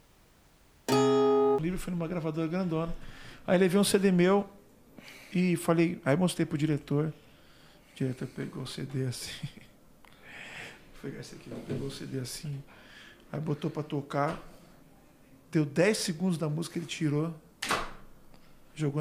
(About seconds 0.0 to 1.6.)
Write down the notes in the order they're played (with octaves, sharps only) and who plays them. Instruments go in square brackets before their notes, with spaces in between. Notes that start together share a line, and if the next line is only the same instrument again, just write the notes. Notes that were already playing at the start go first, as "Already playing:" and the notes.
[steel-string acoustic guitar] C3 G#4